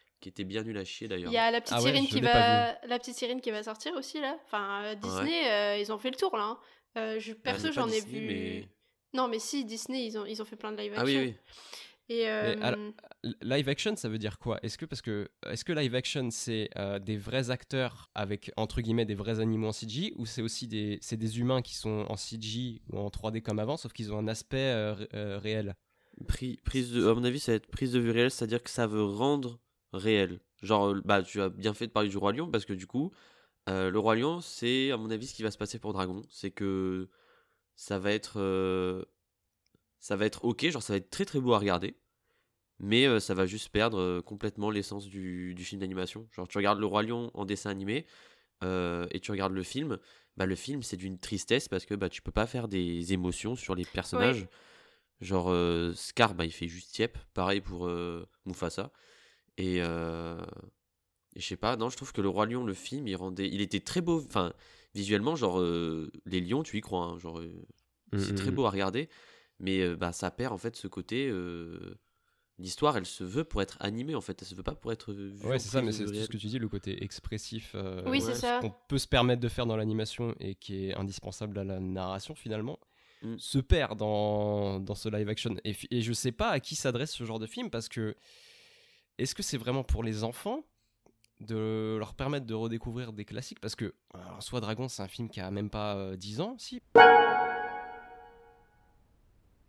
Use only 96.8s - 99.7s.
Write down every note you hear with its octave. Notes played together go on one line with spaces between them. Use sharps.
A#4 F#5 G#5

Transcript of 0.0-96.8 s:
qui était bien nul à chier d'ailleurs. Il y a la petite Ah ouais, sirène qui va, la petite sirène qui va sortir aussi là. Enfin, euh, Disney, euh, ils ont fait le tour là. hein. Euh, je, Ah, perso, j'en ai Disney, vu. mais- Non, mais si Disney, ils ont, ils ont fait plein de live Ah action. oui, oui. Et euh, Mais alors- L- Live action, ça veut dire quoi? Est-ce que parce que est-ce que live action c'est euh, des vrais acteurs avec entre guillemets des vrais animaux en CG ou c'est aussi des c'est des humains qui sont en CG ou en 3D comme avant sauf qu'ils ont un aspect euh, ré- euh, réel? Pri- prise de, à mon avis, ça va être prise de vue réelle, c'est-à-dire que ça veut rendre réel. Genre, bah, tu as bien fait de parler du Roi Lion parce que du coup, euh, le Roi Lion, c'est à mon avis ce qui va se passer pour Dragon. C'est que ça va être. euh, ça va être ok, genre ça va être très très beau à regarder. Mais euh, ça va juste perdre complètement l'essence du, du film d'animation. Genre, tu regardes le Roi Lion en dessin animé et tu regardes le film, bah, le film c'est d'une tristesse parce que bah, tu peux pas faire des émotions sur les personnages. Genre, Scar, bah, il fait juste Tiep. Pareil pour Mufasa. Et, et je sais pas, non, je trouve que Le Roi Lion, le film, il rendait. Il était très beau. Enfin, visuellement, genre, euh, les lions, tu y crois. hein, genre, euh, c'est Mm, très mm, beau à regarder. Mais euh, bah, ça perd en fait ce côté. euh, L'histoire, elle se veut pour être animée en fait. Elle se veut pas pour être vue. Ouais, c'est ça, mais c'est ce que tu dis, le côté expressif. euh, Oui, Ouais, c'est ça. qu'on peut se permettre de faire dans l'animation et qui est indispensable à la narration finalement, Mm. se perd dans, dans ce live action. Et, et je sais pas à qui s'adresse ce genre de film parce que est-ce que c'est vraiment pour les enfants de leur permettre de redécouvrir des classiques parce que euh, en soi Dragon c'est un film qui a même pas euh, 10 ans si